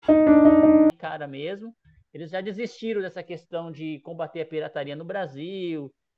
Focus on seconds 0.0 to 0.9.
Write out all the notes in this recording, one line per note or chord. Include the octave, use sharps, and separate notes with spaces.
D#4
D4
D#4
D#4